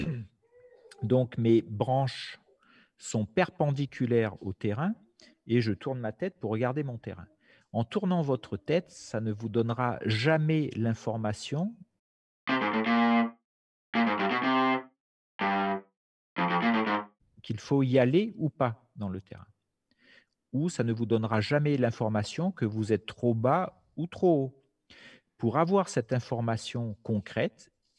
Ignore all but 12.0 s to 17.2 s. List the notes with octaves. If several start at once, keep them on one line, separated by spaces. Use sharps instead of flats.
C3
G#2
A2
A#2
A#2
G#2
G2
B2
C3
G2
F2
F2
A#2
A2
G#2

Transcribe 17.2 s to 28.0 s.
qu'il faut y aller ou pas dans le terrain. Ou ça ne vous donnera jamais l'information que vous êtes trop bas ou trop haut. Pour avoir cette information concrète,